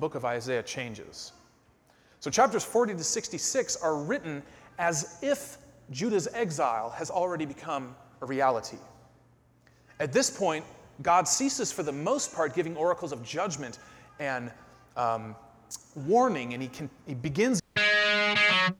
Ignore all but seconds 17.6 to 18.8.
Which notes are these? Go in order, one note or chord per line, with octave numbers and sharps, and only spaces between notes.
G#3
G#3
F#3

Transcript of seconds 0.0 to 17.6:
book of Isaiah changes. So, chapters 40 to 66 are written as if Judah's exile has already become a reality. At this point, God ceases, for the most part, giving oracles of judgment and um, warning, and he, can, he begins